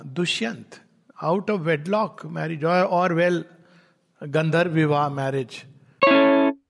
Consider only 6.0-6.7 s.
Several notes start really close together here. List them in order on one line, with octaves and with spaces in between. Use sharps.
C#5 E4 C#4 A4